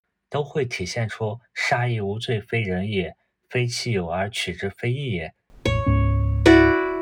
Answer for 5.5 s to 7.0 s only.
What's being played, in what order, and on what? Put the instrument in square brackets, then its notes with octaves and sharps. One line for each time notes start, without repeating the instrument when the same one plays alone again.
[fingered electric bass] E1 A1 [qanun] C#5
[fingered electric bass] C#2 G#2 C#4
[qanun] E4 F#4 D5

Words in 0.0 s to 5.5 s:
都会体现出杀亦无罪，非仁也；非其有而取之，非义也